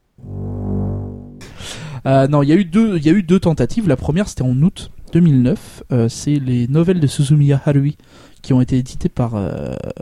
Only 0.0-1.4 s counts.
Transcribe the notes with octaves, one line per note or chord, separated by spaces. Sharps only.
G1